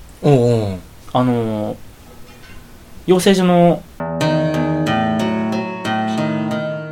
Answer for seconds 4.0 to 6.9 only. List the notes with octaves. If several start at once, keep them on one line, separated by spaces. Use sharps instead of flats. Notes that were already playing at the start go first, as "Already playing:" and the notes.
Already playing: E2
D#3
E2
A2
F#3
F#3
A2
D#3
D#3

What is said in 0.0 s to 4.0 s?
おうおう。あのー、養成所の、